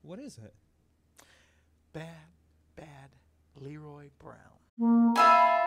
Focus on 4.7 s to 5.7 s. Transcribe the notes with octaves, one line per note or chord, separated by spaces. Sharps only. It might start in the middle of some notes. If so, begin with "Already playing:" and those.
A#3
F4 E5 G#5 B5